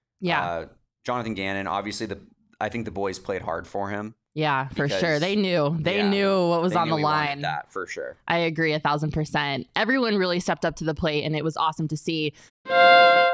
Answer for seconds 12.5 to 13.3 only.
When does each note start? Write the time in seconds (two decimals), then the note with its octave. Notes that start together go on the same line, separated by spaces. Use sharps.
12.70 C5 F5